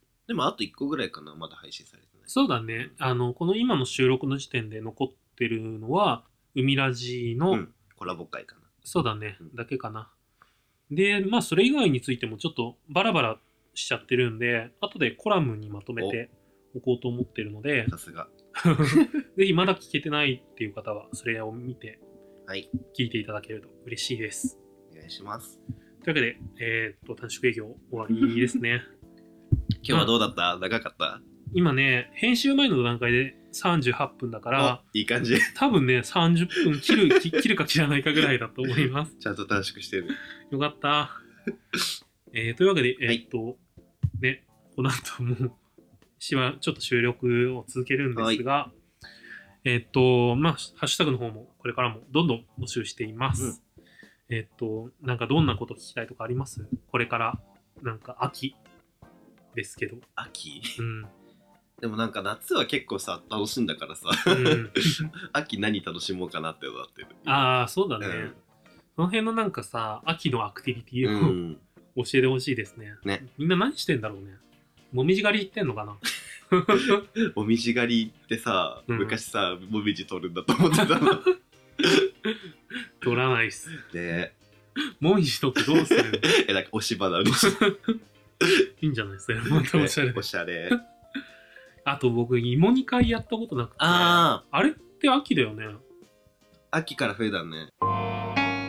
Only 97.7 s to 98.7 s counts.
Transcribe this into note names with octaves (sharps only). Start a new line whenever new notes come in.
G#1 F#3 A3 A#3 C6
C#4